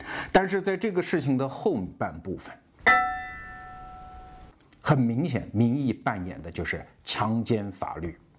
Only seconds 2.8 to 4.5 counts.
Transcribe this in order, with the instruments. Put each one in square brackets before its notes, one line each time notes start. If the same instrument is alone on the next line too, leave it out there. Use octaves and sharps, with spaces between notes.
[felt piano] F#5 E6 A6 B6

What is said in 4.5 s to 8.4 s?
很明显，民意扮演的就是强奸法律，